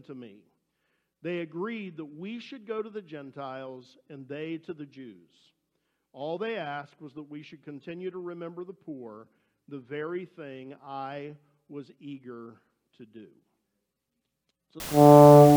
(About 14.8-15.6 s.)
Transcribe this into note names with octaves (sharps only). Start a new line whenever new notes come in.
D3